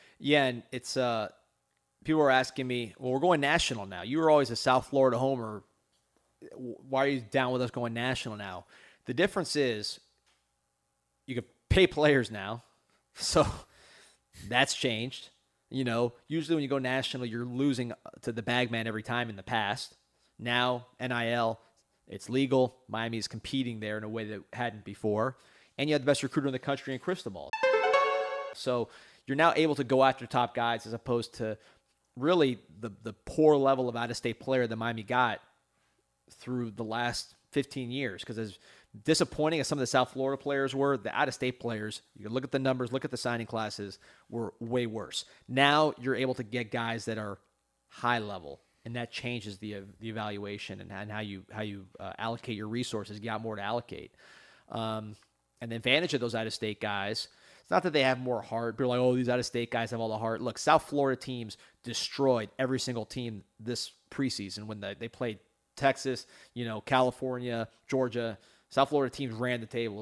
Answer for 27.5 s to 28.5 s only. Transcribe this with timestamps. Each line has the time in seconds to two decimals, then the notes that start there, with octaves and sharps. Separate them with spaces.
27.53 A5
27.63 C5
27.73 A4
27.83 F#5
27.93 C#5